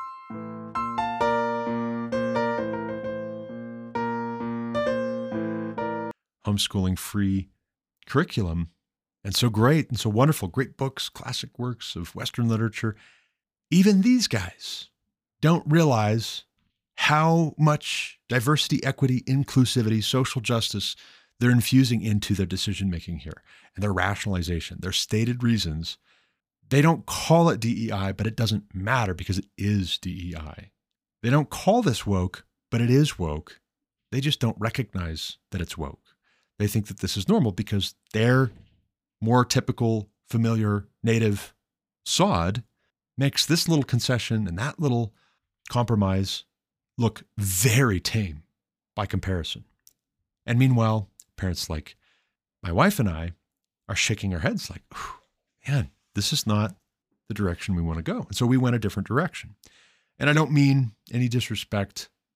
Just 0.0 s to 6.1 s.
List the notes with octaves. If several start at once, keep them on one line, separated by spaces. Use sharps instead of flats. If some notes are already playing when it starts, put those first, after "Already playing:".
Already playing: C6 E6
A2 E3
A#2 C6 E6
F5 A5
A#2 A#4 D5
A#2
A#2 C5
A#4 D5
A2 E3 C5
A#4
C5
A2 E3 C5
A#2
A#2 A#4
A#2
D5
A#2 C5
A2 E3
A2 E3 A#4 D5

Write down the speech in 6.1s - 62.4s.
homeschooling free curriculum. And so great and so wonderful, great books, classic works of Western literature. Even these guys don't realize how much diversity, equity, inclusivity, social justice they're infusing into their decision making here and their rationalization, their stated reasons they don't call it DEI, but it doesn't matter because it is DEI. They don't call this woke, but it is woke. They just don't recognize that it's woke. They think that this is normal because their more typical, familiar, native sod makes this little concession and that little compromise look very tame by comparison. And meanwhile, parents like my wife and I are shaking our heads like, man, this is not the direction we want to go. And so we went a different direction. And I don't mean any disrespect